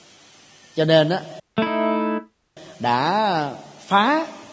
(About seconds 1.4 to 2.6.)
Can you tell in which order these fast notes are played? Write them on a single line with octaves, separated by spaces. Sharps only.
A3 E4 D#4